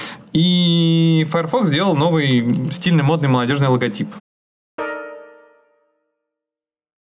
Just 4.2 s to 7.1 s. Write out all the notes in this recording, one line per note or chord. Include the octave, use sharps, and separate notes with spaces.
D#4 A4 A#4 D5 D#5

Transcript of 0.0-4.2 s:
И Firefox сделал новый стильный, модный, молодежный логотип.